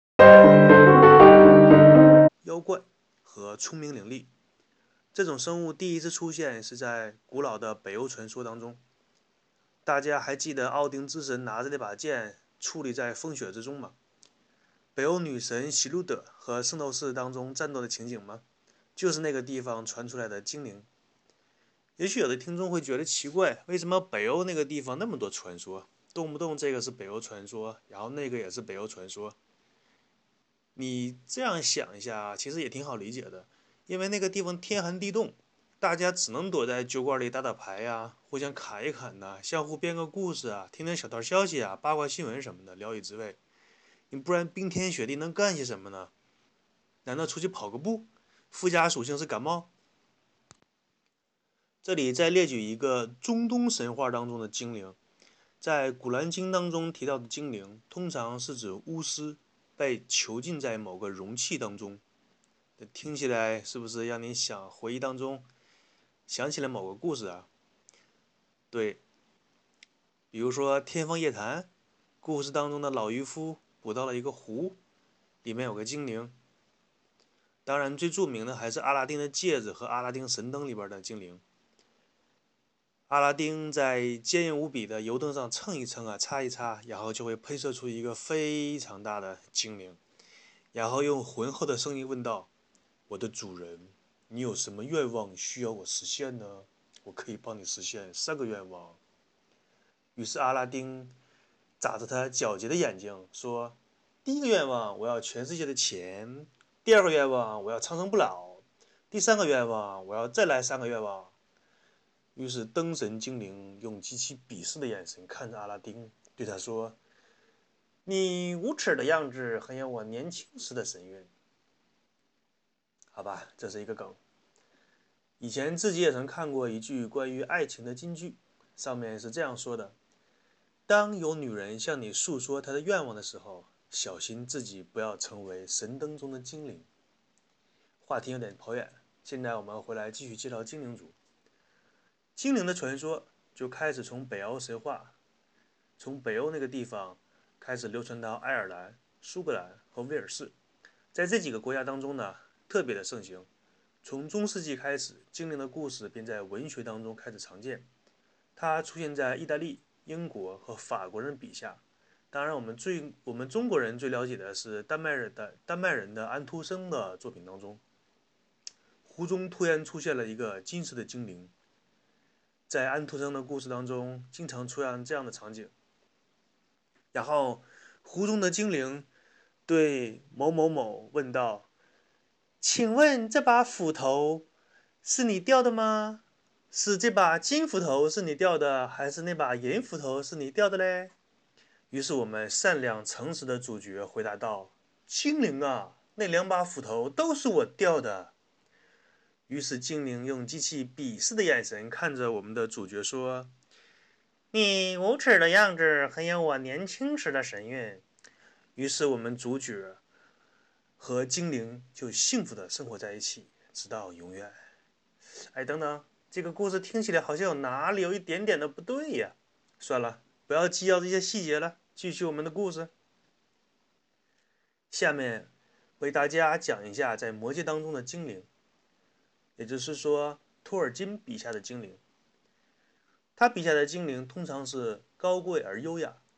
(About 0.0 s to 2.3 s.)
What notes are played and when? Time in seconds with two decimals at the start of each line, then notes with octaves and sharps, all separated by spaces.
0.19 G3 C5 D#5
0.44 D3
0.69 D3 A4 C5
0.86 F#4
0.94 C4
1.02 F#4 A4
1.19 G3 D#4 G4
1.44 D3
1.70 D3 D#4
1.95 C4 D#4